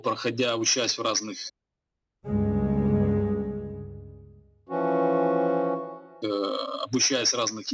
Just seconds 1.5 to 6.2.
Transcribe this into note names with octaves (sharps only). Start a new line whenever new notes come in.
G1 C#2 G2 G#3
E3 F3 C#4 F#4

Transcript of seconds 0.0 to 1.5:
проходя, обучаясь в разных,